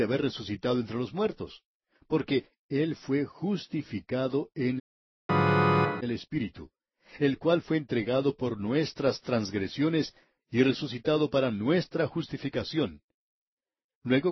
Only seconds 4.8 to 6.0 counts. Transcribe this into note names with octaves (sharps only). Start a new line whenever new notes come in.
G#2 D3 F3 F#3 B4 D#6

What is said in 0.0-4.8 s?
de haber resucitado entre los muertos, porque él fue justificado en